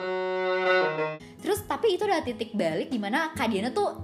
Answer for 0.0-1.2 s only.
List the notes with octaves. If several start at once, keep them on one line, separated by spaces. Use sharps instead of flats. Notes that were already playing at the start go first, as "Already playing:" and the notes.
Already playing: F#3
F#3
D#3
D#3